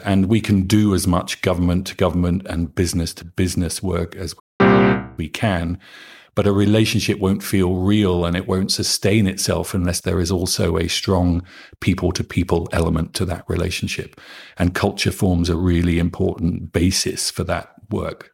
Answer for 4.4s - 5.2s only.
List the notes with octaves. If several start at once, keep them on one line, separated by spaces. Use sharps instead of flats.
C2 A#2 G3 C4 G4